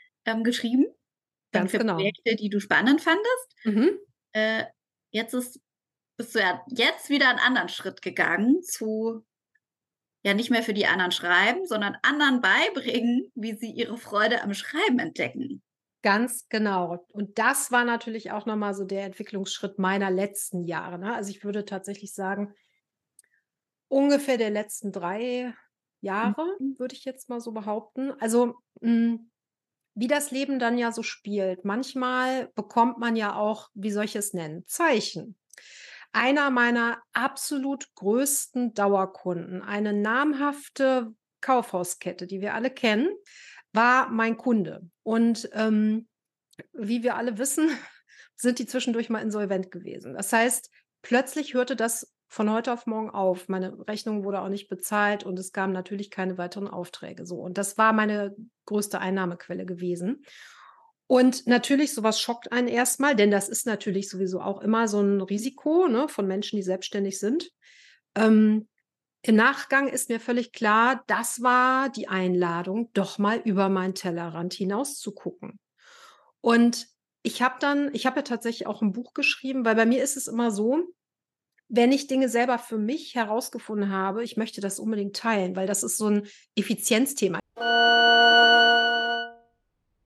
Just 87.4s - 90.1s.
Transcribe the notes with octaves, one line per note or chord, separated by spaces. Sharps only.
A#3 F#6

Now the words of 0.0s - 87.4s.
ähm, geschrieben. Ganz für genau. Projekte, die du spannend fandest. Mhm. Äh, jetzt ist, bist du ja jetzt wieder einen anderen Schritt gegangen zu ja nicht mehr für die anderen schreiben, sondern anderen beibringen, wie sie ihre Freude am Schreiben entdecken. Ganz genau. Und das war natürlich auch nochmal so der Entwicklungsschritt meiner letzten Jahre. Ne? Also ich würde tatsächlich sagen, ungefähr der letzten drei Jahre, mhm. würde ich jetzt mal so behaupten. Also mh, hm, wie das Leben dann ja so spielt. Manchmal bekommt man ja auch, wie soll ich es nennen, Zeichen einer meiner absolut größten Dauerkunden, eine namhafte Kaufhauskette, die wir alle kennen, war mein Kunde. Und ähm, wie wir alle wissen, sind die zwischendurch mal insolvent gewesen. Das heißt, plötzlich hörte das von heute auf morgen auf. Meine Rechnung wurde auch nicht bezahlt und es kamen natürlich keine weiteren Aufträge. So. Und das war meine größte Einnahmequelle gewesen. Und natürlich, sowas schockt einen erstmal, denn das ist natürlich sowieso auch immer so ein Risiko ne, von Menschen, die selbstständig sind. Ähm, Im Nachgang ist mir völlig klar, das war die Einladung, doch mal über meinen Tellerrand hinaus zu gucken. Und ich habe dann, ich habe ja tatsächlich auch ein Buch geschrieben, weil bei mir ist es immer so, wenn ich Dinge selber für mich herausgefunden habe, ich möchte das unbedingt teilen, weil das ist so ein Effizienzthema.